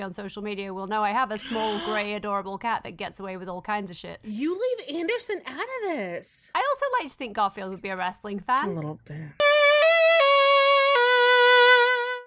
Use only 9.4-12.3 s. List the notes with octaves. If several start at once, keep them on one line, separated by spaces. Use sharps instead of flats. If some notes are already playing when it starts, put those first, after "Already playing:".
Already playing: D5
E5
C#5
B4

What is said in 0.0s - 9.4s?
on social media will know I have a small, grey, adorable cat that gets away with all kinds of shit. You leave Anderson out of this. I also like to think Garfield would be a wrestling fan. A little bit.